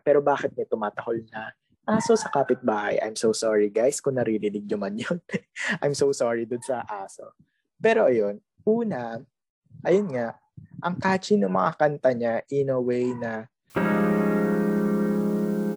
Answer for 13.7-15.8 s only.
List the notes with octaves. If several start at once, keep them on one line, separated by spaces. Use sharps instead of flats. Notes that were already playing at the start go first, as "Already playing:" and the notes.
F3 G3 G#3 C#4 D#4